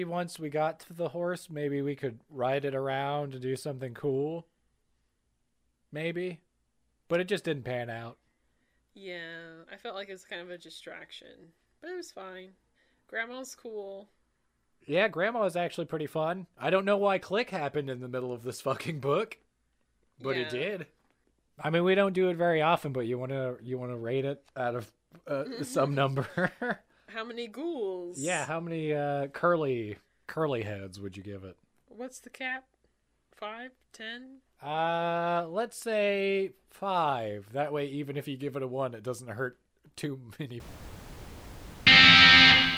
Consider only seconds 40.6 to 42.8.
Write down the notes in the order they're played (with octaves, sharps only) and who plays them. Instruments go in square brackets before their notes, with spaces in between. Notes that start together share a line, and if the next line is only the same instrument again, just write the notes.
[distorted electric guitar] C4 A4